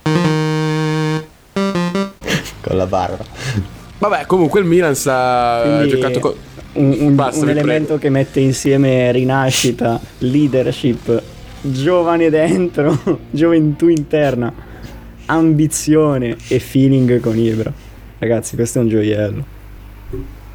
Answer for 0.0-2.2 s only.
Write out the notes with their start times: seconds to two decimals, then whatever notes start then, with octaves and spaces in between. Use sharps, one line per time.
0.06 D#3
0.15 F3
0.25 D#3
1.56 G3
1.75 F3
1.95 G3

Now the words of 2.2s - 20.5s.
con la barba. Vabbè, comunque il Milan sta ha Quindi giocato con un, un- Basta, un elemento che mette insieme rinascita, leadership, giovane dentro, gioventù interna, ambizione e feeling con Ibra. Ragazzi, questo è un gioiello.